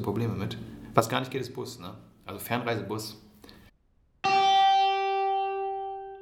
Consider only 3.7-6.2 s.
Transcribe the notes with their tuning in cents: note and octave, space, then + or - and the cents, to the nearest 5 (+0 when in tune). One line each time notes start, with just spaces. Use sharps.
G4 -10